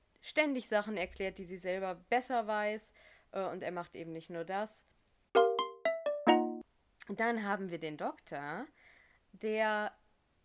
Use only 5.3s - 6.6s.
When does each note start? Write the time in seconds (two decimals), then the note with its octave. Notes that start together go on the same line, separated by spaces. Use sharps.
5.35 G4 A#4 F5 C6
5.59 C6
5.85 E5
6.06 D5
6.27 A#3 D#4 F4 D#5 F#5 A#5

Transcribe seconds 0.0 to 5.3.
ständig Sachen erklärt, die sie selber besser weiß. Äh, und er macht eben nicht nur das.